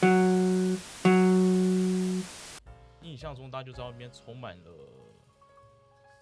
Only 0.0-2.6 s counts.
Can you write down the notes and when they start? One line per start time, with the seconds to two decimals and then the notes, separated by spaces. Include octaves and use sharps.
0.03 F#3
1.05 F#3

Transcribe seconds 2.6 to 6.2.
印象中大家就知道那边充满了，